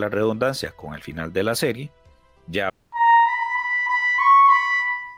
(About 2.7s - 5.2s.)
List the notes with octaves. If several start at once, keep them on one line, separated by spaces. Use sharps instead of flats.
A#5
B5
B5
B5
C#6
B5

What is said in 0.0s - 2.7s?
la redundancia, con el final de la serie, ya